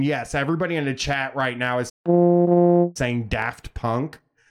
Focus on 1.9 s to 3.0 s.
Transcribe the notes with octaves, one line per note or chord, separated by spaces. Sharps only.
F3
F3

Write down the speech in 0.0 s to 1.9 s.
yes, everybody in the chat right now is